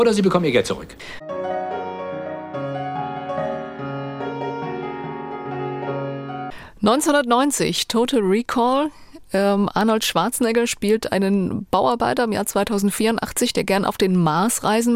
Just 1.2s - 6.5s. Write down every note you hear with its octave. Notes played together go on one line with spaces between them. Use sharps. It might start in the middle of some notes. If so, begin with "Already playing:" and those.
Already playing: D#3 D#5
F#2 C#5
F#5
D#5
F#2 A#4
C#5
D#3
D#5
C#3 C#5
F#5
D#2 G#5
F#5
C#5
D#2 D#5
C#3
C#3 A#4
A#4
D#2 F#4
G#4
D#2 G#4
G#4
C#3
F#4
G#4
A#4
C#3 C#5
F#5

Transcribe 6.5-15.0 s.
1990, Total Recall. Ähm, Arnold Schwarzenegger spielt einen Bauarbeiter im Jahr 2084, der gern auf den Mars reisen